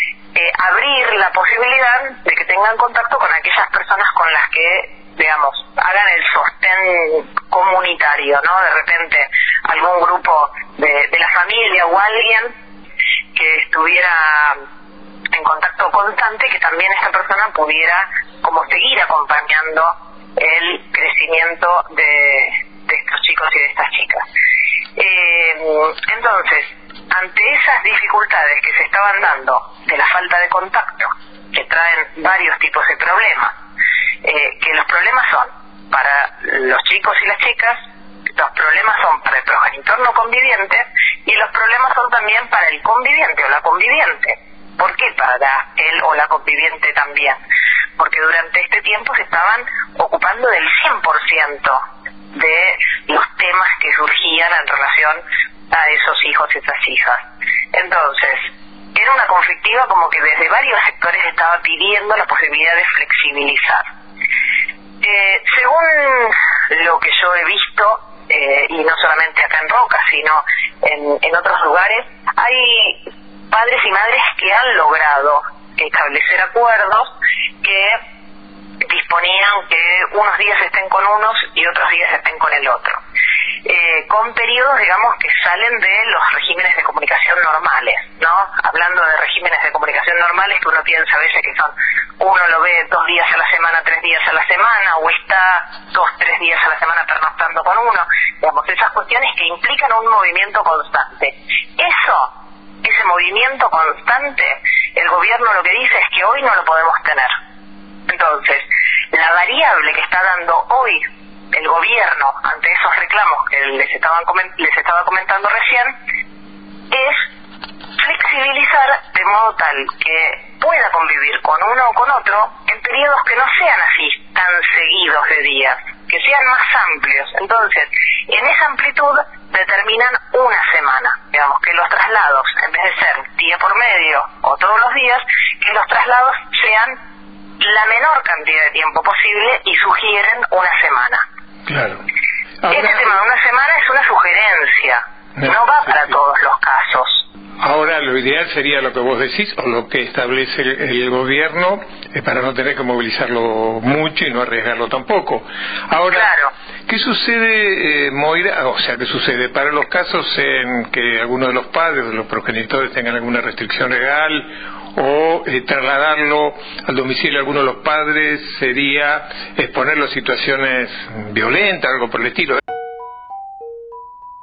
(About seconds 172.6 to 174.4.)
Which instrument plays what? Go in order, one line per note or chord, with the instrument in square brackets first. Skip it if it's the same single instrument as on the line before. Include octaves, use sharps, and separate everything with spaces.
[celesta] A#4 [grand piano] F#5
[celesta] B5
G5
A#4
B5
B5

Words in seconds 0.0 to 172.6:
eh, abrir la posibilidad de que tengan contacto con aquellas personas con las que digamos, hagan el sostén comunitario, ¿no? De repente algún grupo de, de la familia alguien que estuviera en contacto constante, que también esta persona pudiera como seguir acompañando el crecimiento de, estos chicos y de estas chicas. Eh, entonces, ante esas dificultades que se estaban dando de la falta de contacto, que traen varios tipos de problemas, eh, que los problemas son para los chicos y las chicas, los problemas son para el progenitor no conviviente y los problemas son también para el conviviente o la conviviente. ¿Por qué para él o la conviviente también? Porque durante este tiempo se estaban ocupando del 100% de los temas que surgían en relación a esos hijos y esas hijas. Entonces, era una conflictiva como que desde varios sectores estaba pidiendo la posibilidad de flexibilizar. Eh, según lo que yo he visto, eh, y no solamente acá en Roca, sino en, en otros lugares, hay padres y madres que han logrado establecer acuerdos que disponían que unos días estén con unos y otros días estén con el otro. Eh, con periodos, digamos, que salen de los regímenes de comunicación normales, ¿no? Hablando de regímenes de comunicación normales que uno piensa a veces que son, uno lo ve dos días a la semana, tres días a la semana, o está dos, tres días a la semana pernoctando con uno, digamos, esas cuestiones que implican un movimiento constante. Eso, ese movimiento constante, el gobierno lo que dice es que hoy no lo podemos tener. Entonces, la variable que está dando hoy el gobierno ante esos reclamos que les, estaban les estaba comentando recién es flexibilizar de modo tal que pueda convivir con uno o con otro en periodos que no sean así tan seguidos de días, que sean más amplios. Entonces, en esa amplitud determinan una semana, digamos que los traslados, en vez de ser día por medio o todos los días, que los traslados sean la menor cantidad de tiempo posible y sugieren una semana. Claro. este tema de una semana es una sugerencia, no, va para todos los casos. Ahora lo ideal sería lo que vos decís o lo que establece el, gobierno eh, para no tener que movilizarlo mucho y no arriesgarlo tampoco. Ahora, ¿qué sucede, eh, Moira? O sea, ¿qué sucede? Para los casos en que alguno de los padres o los progenitores tengan alguna restricción legal o eh, trasladarlo al domicilio de alguno de los padres sería exponerlo a situaciones violentas, algo por el estilo.